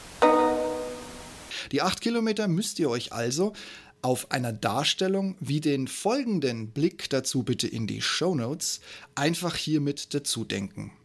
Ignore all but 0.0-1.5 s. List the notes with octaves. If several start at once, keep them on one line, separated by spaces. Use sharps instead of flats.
B3 D#4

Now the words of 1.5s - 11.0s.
Die 8 Kilometer müsst ihr euch also auf einer Darstellung wie den folgenden Blick dazu bitte in die Show Notes einfach hier mit dazu denken.